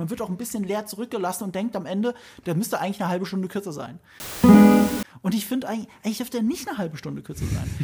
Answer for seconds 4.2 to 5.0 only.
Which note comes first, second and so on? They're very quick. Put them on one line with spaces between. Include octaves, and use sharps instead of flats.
B3 G#3 D4